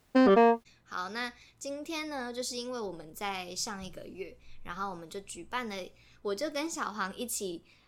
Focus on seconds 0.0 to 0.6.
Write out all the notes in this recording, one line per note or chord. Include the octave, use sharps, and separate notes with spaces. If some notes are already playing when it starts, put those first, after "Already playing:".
C4
G3
A#3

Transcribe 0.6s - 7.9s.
好，那今天呢，就是因为我们在上一个月，然后我们就举办了，我就跟小黄一起。